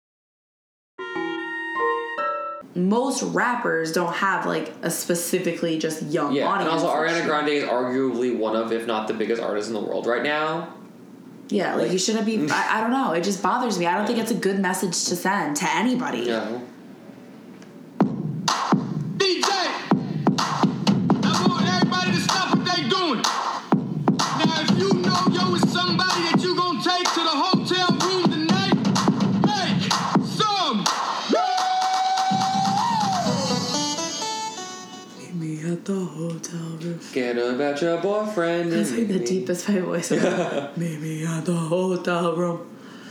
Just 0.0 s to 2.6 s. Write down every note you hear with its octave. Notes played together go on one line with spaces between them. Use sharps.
F#4 A#4
E4 F#4 G#5
A#5
A#4 C6
C#5 D5 E6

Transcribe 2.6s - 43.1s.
most rappers don't have like a specifically just young Yeah, and audience. also and Ariana shit. Grande is arguably one of, if not the biggest artist in the world right now. Yeah, like, like- you shouldn't be. I, I don't know. It just bothers me. I don't think it's a good message to send to anybody. No. Doing. Now, if you know yo is somebody that you gonna take to the hotel room tonight, make some Meet me at the hotel room. Get about your boyfriend. That's like the me. deepest my voice. Ever. Meet me at the hotel room.